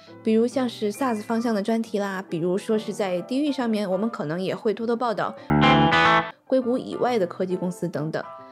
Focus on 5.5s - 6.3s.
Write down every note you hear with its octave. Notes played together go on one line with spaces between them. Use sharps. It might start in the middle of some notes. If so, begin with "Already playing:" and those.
Already playing: D2
E3 C4
E3 B3
A3